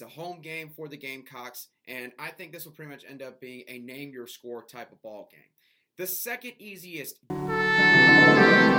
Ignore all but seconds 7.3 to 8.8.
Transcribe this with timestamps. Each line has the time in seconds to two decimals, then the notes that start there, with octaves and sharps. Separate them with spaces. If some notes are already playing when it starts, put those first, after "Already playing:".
Already playing: D3 F#3
7.49 A4
7.78 D3 F#3
7.93 C3 E3
8.08 D3 F#3
8.17 B3 D4
8.28 A3 C4
8.37 G3 B3 G4
8.52 A3 C4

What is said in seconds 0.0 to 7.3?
a home game for the Gamecocks, and I think this will pretty much end up being a name your score type of ball game. The second easiest